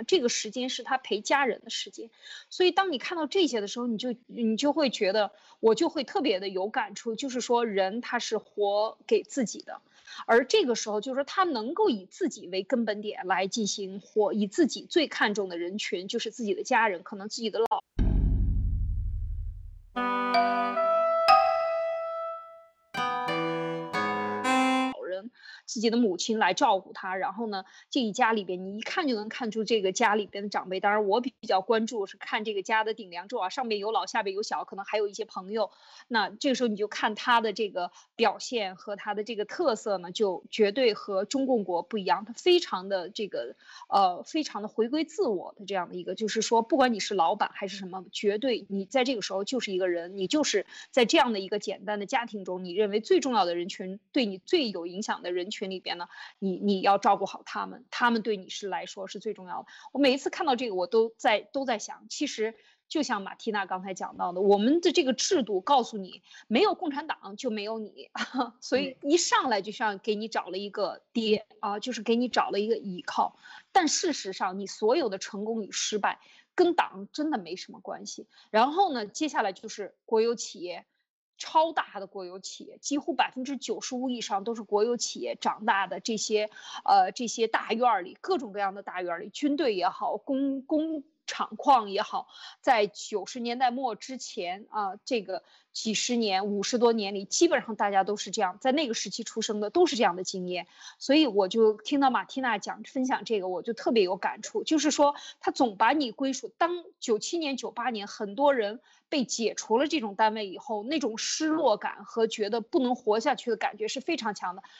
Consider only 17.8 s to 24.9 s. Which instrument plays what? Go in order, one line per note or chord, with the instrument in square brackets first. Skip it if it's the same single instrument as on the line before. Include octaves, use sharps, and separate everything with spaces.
[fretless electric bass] D1 G1
[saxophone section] G3 B3
[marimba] F5
[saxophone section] E5
[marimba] F#5 G5 D#6
[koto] B3 G5
[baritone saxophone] E3 [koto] D5
[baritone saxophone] G#2 [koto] B3 C#5
[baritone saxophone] C4